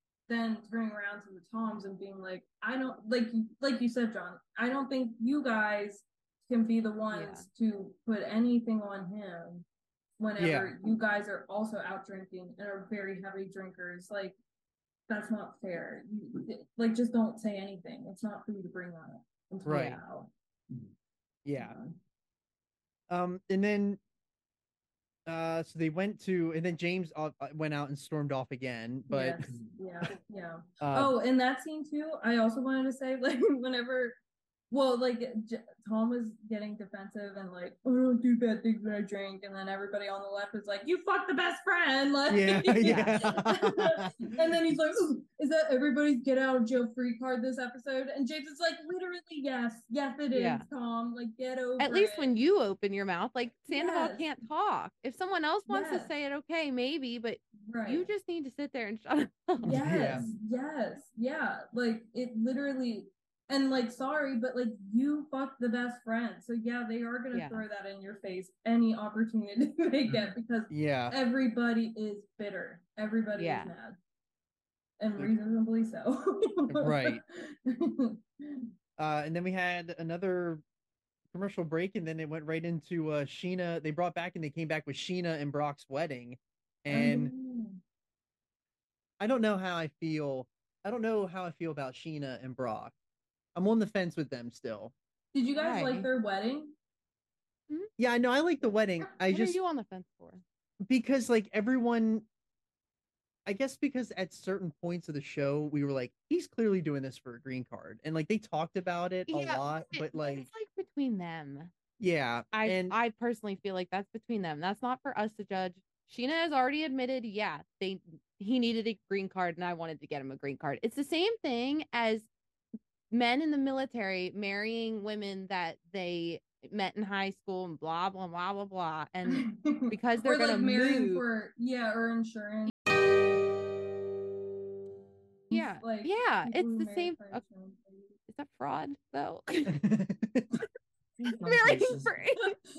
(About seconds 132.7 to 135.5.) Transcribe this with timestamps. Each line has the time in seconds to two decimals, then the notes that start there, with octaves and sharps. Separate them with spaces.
132.86 G2 D3 G4 D#5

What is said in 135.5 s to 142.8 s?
yeah, Like yeah, it's the same. for uh, insurance. is that fraud though? Marrying for